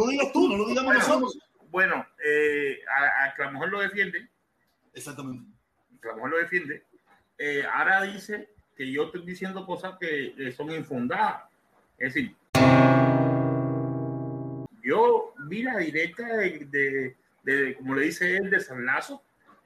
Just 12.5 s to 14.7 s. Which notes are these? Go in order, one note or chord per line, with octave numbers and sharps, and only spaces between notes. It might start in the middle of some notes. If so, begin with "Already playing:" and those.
F#2 C3 D#3 E3